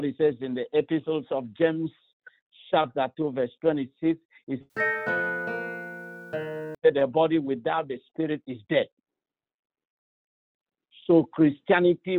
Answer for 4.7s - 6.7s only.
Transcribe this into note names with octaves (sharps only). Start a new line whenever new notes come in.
A4 D#5 G6 A#6 C#7
F3 B3 F#6
A#3
D#3